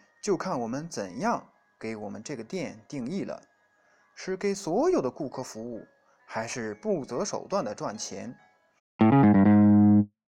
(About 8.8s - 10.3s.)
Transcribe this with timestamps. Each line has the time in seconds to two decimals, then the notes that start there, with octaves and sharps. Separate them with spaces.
9.01 A2
9.12 C#3
9.23 G#2
9.34 G2
9.45 G#2